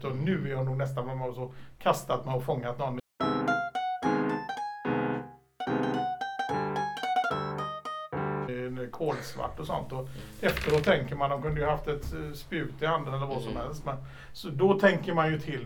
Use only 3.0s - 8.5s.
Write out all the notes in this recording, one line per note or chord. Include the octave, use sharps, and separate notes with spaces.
C2 C3 D#3 G#3 B3 E5
F5
F#5
C2 C3 D#3 G#3 B3 G#5
A5
G5
G#5
C2 C3 D#3 G#3 B3
F#5
C2 C3 D#3 G#3 B3 G5
G5
F#5
G5
G5
D2 D3 G3 G#5
G#5
G5
F#5
F#5
F5
D2 D3 G3 E5
D#5
D#5
D2 D3 G3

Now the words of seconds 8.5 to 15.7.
i en kolsvart och sånt. Och efteråt tänker man, de kunde ju haft ett eh, spjut i handen eller vad som Mm. helst. Men, så då tänker man ju till.